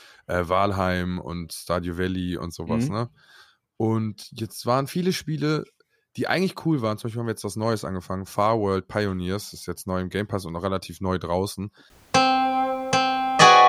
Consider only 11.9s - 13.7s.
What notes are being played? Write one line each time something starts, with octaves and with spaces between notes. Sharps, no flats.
C4
C4
F#4 G#4 B4 D5 D#5